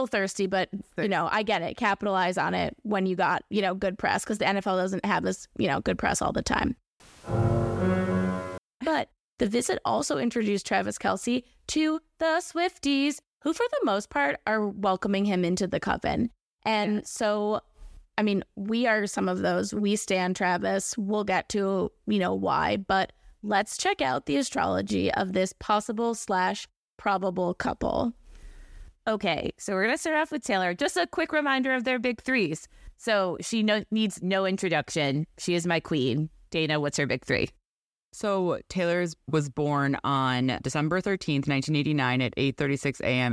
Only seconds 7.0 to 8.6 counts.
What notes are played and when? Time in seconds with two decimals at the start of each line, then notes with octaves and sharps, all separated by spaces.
7.24 G1 A#2
7.77 F#3
8.08 F#2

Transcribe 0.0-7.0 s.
thirsty, but you know, I get it. Capitalize on it when you got, you know, good press because the NFL doesn't have this, you know, good press all the time.